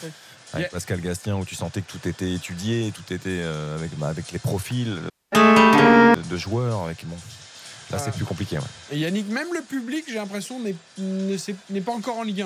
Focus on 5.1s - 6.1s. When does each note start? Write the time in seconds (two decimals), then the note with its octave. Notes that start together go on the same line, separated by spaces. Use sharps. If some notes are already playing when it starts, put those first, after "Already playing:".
5.34 G#3 A3
5.56 G3
5.73 D3
5.78 C#3 A#3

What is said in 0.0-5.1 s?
avec Pascal Gastien où tu sentais que tout était étudié, tout était euh, avec, bah, avec les profils